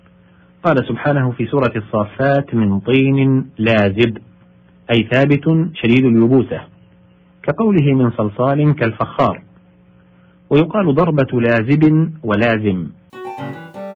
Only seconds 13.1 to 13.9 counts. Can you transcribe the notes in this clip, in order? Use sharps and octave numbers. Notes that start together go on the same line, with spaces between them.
F#4
G5 A5
A#2 C#3 F#3
F#2 E3
G3 A4